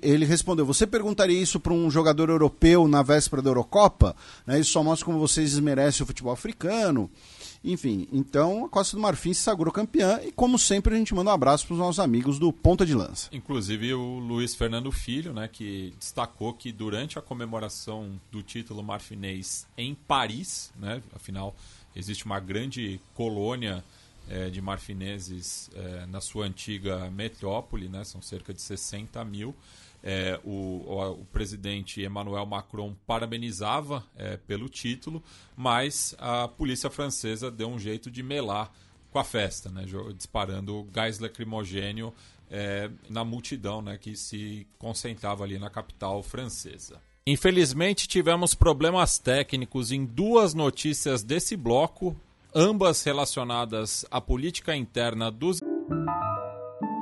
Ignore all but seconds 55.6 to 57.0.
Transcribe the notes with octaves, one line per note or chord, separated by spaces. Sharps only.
D4 E4 F4 G4
C2 F2 D#3 D4 E4 E6
F5 A5 B5 D#6
G#2 E5 D#6 E6
B4 D#5
G#3 A3 D4 A5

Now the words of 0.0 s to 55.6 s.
ele respondeu: Você perguntaria isso para um jogador europeu na véspera da Eurocopa? Né, isso só mostra como vocês desmerecem o futebol africano. Enfim, então a Costa do Marfim se sagrou campeã e, como sempre, a gente manda um abraço para os nossos amigos do Ponta de Lança. Inclusive o Luiz Fernando Filho, né, que destacou que durante a comemoração do título marfinês em Paris, né, afinal existe uma grande colônia é, de marfineses é, na sua antiga metrópole, né, são cerca de 60 mil. É, o, o, o, presidente Emmanuel Macron parabenizava é, pelo título, mas a polícia francesa deu um jeito de melar com a festa, né, disparando gás lacrimogênio é, na multidão né, que se concentrava ali na capital francesa. Infelizmente, tivemos problemas técnicos em duas notícias desse bloco, ambas relacionadas à política interna dos